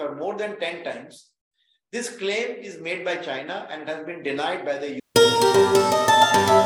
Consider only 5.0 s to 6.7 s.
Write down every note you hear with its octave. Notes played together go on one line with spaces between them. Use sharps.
A#4
G4
G2
A4
D#5
A5
F5
G2
E5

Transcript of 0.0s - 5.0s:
for more than 10 times. This claim is made by China and has been denied by the